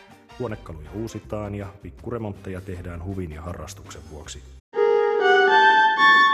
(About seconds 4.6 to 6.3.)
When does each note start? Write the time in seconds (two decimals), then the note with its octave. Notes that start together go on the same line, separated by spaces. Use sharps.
4.75 G#4 A#4
5.21 G4 F#5
5.50 A5 G6
5.98 C#6 A6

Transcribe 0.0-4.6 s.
Huonekaluja uusitaan ja pikkuremontteja tehdään huvin ja harrastuksen vuoksi,